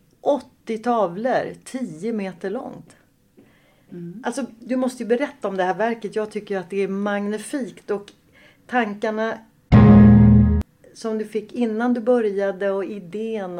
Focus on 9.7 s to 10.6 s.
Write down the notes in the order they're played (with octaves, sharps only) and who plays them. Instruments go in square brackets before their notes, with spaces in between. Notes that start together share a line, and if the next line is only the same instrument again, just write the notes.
[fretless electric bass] D#2 A#2 G#3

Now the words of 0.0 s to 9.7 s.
80 tavlor, 10 meter långt. Mm. Alltså, du måste ju berätta om det här verket. Jag tycker att det är magnifikt. Och tankarna